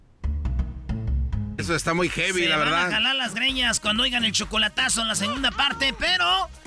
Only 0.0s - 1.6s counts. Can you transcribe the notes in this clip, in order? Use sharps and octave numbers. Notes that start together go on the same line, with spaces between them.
D2
B1
D#3
A2
C2
G#2